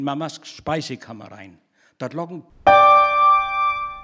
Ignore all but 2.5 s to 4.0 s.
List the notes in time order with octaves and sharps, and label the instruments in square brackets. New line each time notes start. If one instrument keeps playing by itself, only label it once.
[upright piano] D5 G5 [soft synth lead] D6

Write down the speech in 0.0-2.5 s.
Mamas Speisekammer rein. Dort locken